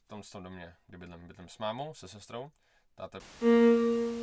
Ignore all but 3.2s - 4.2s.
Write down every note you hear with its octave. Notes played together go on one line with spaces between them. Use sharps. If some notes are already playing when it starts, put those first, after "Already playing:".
A#3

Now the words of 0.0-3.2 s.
tom, tom domě, kde bydlím. Bydlím s mámou, se sestrou. Táta